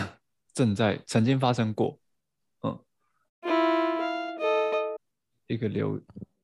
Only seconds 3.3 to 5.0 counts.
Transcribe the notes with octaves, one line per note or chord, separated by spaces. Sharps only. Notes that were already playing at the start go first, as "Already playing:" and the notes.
E4 F4
F5
A4 D#5